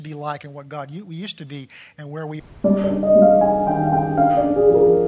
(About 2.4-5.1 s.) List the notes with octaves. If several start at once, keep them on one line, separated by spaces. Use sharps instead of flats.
G3 D5
D5
D4
D#5
G3
F5
D4 G#5
D#3 G5
F5
D4 G5
D4 F5
D5
D4
G#4
F3 G#4
A#4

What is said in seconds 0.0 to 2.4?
be like and what God we used to be and where we